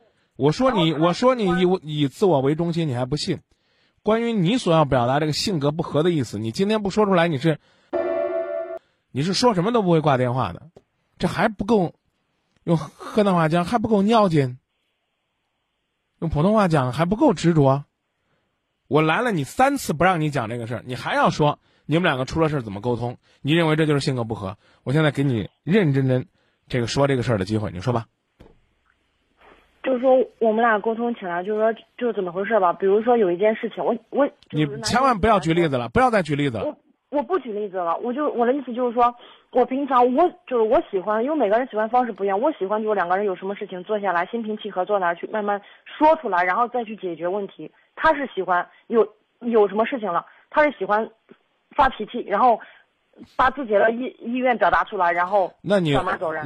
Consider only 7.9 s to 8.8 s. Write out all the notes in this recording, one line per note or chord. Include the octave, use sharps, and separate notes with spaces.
F4 F#4 D5 E5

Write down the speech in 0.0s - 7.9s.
我说你，我说你以以自我为中心，你还不信？关于你所要表达这个性格不合的意思，你今天不说出来，你是